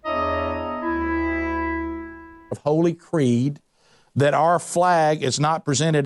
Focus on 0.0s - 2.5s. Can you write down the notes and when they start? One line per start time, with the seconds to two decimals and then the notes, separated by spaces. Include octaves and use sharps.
0.05 E2 D4 E4 C#5 D#5 A#5
0.83 D2 E4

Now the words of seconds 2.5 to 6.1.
of holy creed, that our flag is not presented